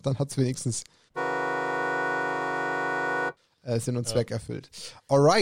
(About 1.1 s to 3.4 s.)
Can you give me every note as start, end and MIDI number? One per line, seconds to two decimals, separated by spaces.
1.16 3.28 49
1.16 3.28 52
1.16 3.28 66
1.16 3.28 70
1.16 3.28 71